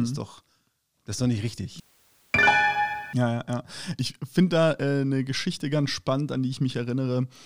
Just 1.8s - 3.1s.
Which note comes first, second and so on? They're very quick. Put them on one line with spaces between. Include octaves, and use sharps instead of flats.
D7 A6 F#6 G#5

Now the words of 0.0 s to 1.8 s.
ist doch das ist doch nicht richtig.